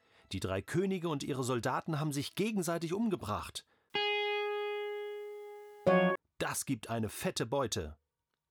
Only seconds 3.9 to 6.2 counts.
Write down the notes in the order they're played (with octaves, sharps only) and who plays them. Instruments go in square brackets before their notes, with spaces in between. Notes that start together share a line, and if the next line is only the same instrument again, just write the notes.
[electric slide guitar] G#4
[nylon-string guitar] F3 F#3 D#5 [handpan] C#5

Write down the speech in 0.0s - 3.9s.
Die drei Könige und ihre Soldaten haben sich gegenseitig umgebracht.